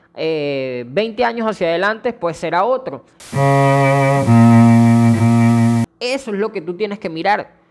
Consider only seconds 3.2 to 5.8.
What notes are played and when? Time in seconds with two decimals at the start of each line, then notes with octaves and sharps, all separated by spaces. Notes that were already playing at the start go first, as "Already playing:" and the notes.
3.35 C#3
4.25 A#2
5.15 A#2